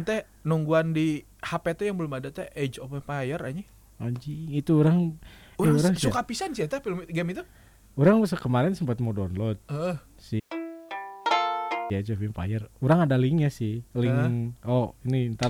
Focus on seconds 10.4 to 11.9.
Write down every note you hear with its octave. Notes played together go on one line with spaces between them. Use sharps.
E4
G3
A#4
A#3 F4 A4
A#3 F4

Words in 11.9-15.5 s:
Age of Empire orang ada linknya sih link oh ini ntar